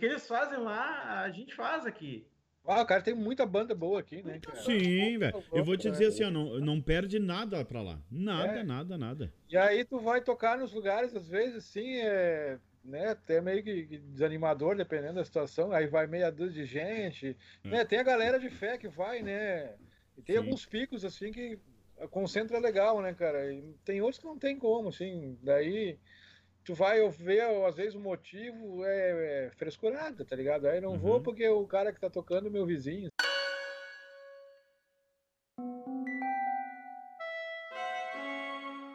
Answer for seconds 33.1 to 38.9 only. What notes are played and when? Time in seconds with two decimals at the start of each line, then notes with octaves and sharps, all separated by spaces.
33.19 C#5 F#6
35.58 B3
35.86 C4
36.07 B6
36.22 G5
36.47 F#5
37.20 E5
37.71 C5 E5 F#5
38.11 C#4 C#6